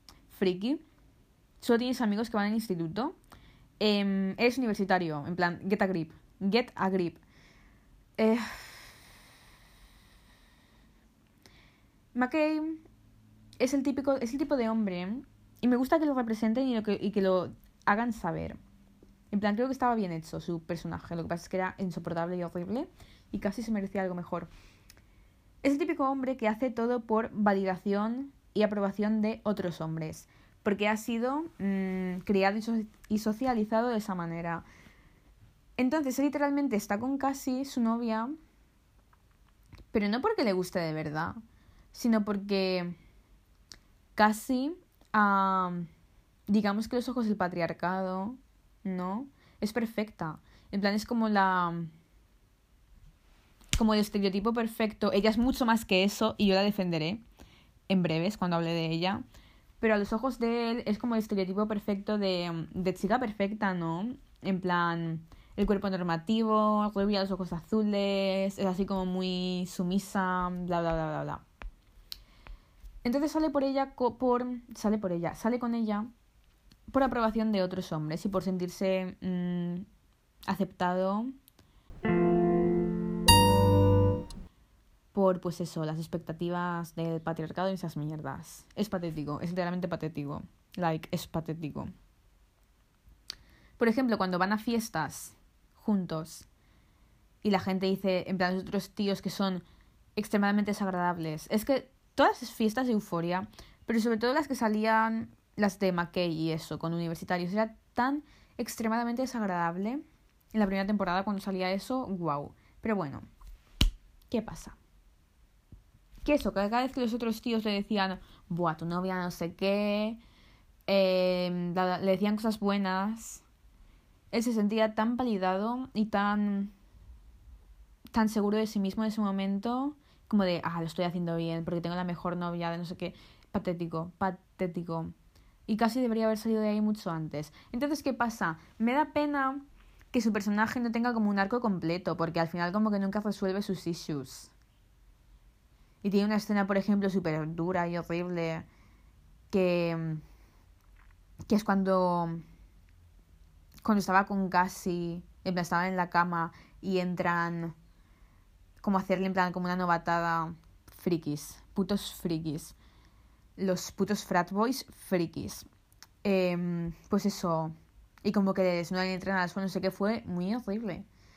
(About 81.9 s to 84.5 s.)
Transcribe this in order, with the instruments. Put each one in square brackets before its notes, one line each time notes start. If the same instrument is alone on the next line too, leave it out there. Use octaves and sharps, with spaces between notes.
[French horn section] E3 B3 F4 [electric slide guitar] F3 A3
[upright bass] F#1 G2 [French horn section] D4 B4 [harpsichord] A#5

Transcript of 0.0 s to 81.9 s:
Friki. Solo tienes amigos que van al instituto. Eh, eres universitario, en plan, get a grip. Get a grip. Eh... McKay es el típico, es el tipo de hombre y me gusta que lo representen y, que, y que lo hagan saber. En plan, creo que estaba bien hecho su personaje. Lo que pasa es que era insoportable y horrible y casi se merecía algo mejor. Es el típico hombre que hace todo por validación y aprobación de otros hombres. Porque ha sido mm, criado y, socializado de esa manera. Entonces, literalmente está con Cassie, su novia, pero no porque le guste de verdad, sino porque Cassie, digamos que los ojos del patriarcado, ¿no? Es perfecta. En plan, es como la. Como el estereotipo perfecto. Ella es mucho más que eso y yo la defenderé en breves cuando hable de ella. Pero a los ojos de él es como el estereotipo perfecto de, de chica perfecta, ¿no? En plan, el cuerpo normativo, rubia, los ojos azules, es así como muy sumisa, bla, bla, bla, bla, bla. Entonces sale por ella, por, sale por ella, sale con ella por aprobación de otros hombres y por sentirse mm, aceptado